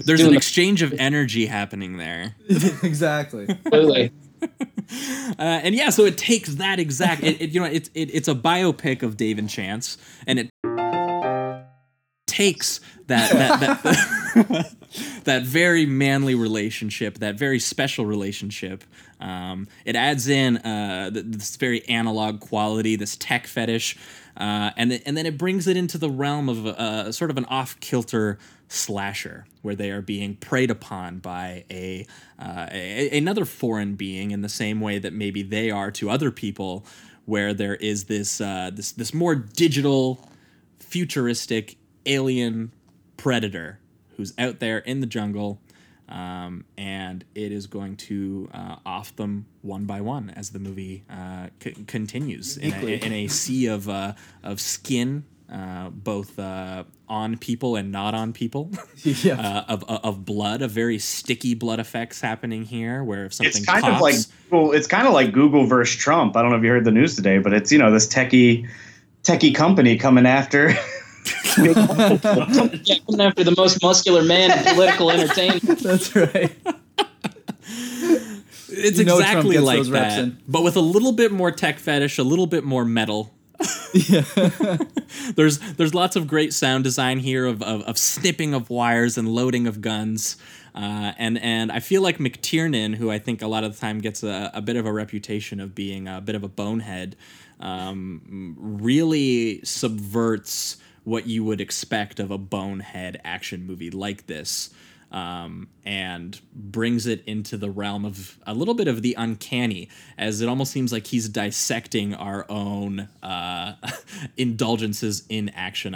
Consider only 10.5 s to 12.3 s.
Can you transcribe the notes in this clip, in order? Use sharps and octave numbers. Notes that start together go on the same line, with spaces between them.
A#2
F5 A5
F3 F5 A5
F5 A5
C3 D#5 G5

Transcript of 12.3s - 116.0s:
takes that that that, that very manly relationship, that very special relationship. Um, it adds in uh, th- this very analog quality, this tech fetish, uh, and th- and then it brings it into the realm of uh, sort of an off kilter slasher where they are being preyed upon by a, uh, a another foreign being in the same way that maybe they are to other people where there is this uh, this this more digital futuristic alien predator who's out there in the jungle um, and it is going to uh, off them one by one as the movie uh, c- continues in a, in a sea of uh, of skin uh, both uh, on people and not on people Yeah. uh, of, of of blood of very sticky blood effects happening here where if something It's kind coughs, of like Google, it's kind of like Google versus Trump. I don't know if you heard the news today, but it's you know this techie techie company coming after. Yeah, coming after the most muscular man in political entertainment. That's right. It's You exactly like that, but with a little bit more tech fetish, a little bit more metal. yeah. there's there's lots of great sound design here of, of, of snipping of wires and loading of guns, uh, and and I feel like McTiernan, who I think a lot of the time gets a, a bit of a reputation of being a bit of a bonehead, um, really subverts what you would expect of a bonehead action movie like this um, and brings it into the realm of a little bit of the uncanny, as it almost seems like he's dissecting our own uh, indulgences in action.